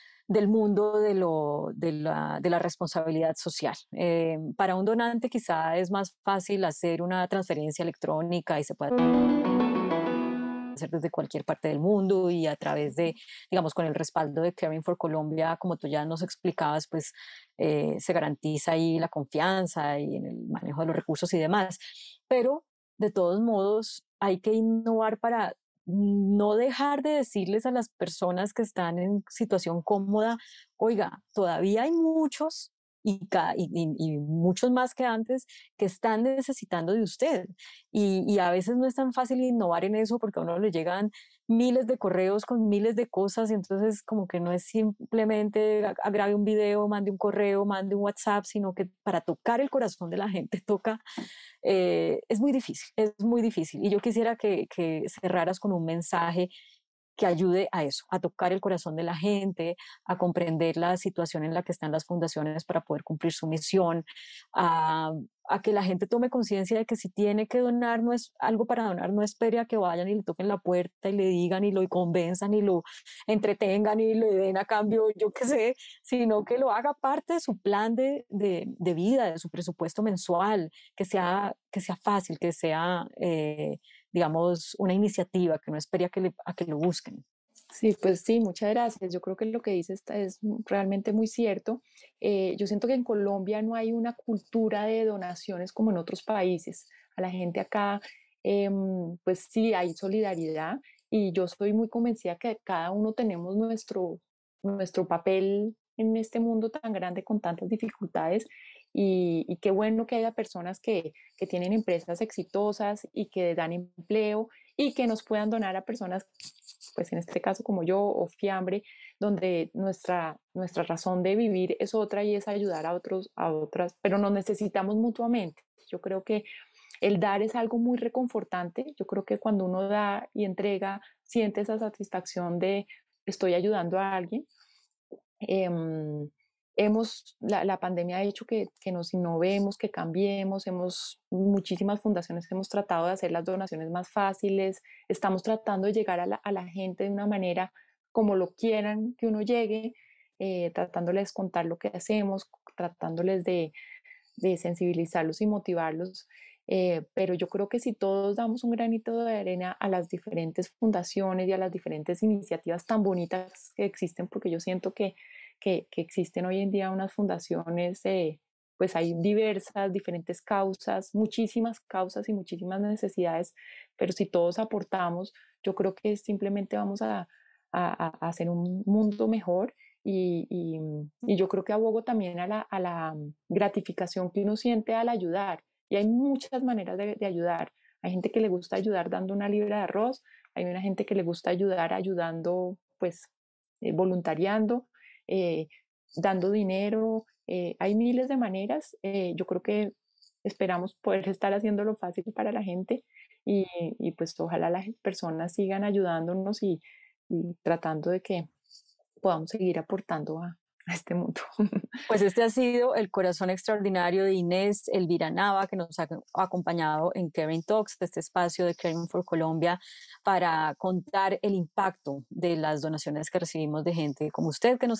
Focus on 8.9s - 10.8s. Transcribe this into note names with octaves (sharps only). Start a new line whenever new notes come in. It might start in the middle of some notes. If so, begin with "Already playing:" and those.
Already playing: B3
E3 E4
D4
D4
F#3 B3 F#4
A3 A4
F#3 F#4
E3 E4
B3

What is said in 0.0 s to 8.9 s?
del mundo de, lo, de, la, de la responsabilidad social. Eh, para un donante quizá es más fácil hacer una transferencia electrónica y se puede